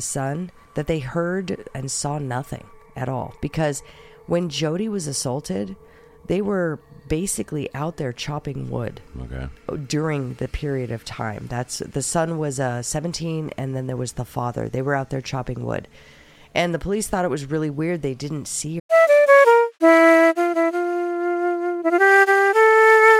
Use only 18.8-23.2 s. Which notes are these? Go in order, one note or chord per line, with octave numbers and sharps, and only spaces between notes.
E5
D5
C#5
A#4
E4
F4
E4
F4
E4
F4
G4
G4
A4